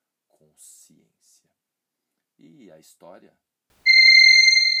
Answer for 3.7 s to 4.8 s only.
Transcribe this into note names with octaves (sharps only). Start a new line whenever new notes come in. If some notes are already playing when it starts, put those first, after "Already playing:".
C7